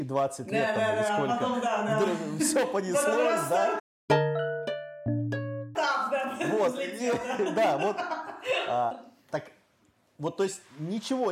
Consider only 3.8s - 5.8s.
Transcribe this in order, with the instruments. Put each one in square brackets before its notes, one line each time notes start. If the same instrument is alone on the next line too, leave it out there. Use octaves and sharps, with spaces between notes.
[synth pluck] D3 G#6 [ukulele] A#4 D#5 A5
[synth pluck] E5 F#6
[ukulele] D5
[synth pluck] A#2 D4
[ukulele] C#5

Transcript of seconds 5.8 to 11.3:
да. Вот, да, вот. А, так, вот, то есть ничего